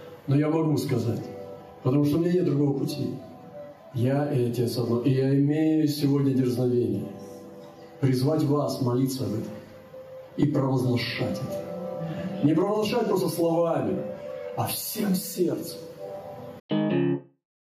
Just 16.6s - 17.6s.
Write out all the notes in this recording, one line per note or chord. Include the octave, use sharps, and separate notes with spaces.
D#3 G#3
C#3 F3